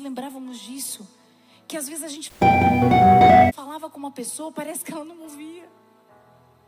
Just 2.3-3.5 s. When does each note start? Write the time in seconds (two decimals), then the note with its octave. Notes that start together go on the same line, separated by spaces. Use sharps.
2.41 B2 G5
2.61 B3 G5
2.82 B2
2.91 F#5
3.01 G3
3.21 B2 F#5
3.29 E5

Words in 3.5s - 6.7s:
falava com uma pessoa, parece que ela não ouvia.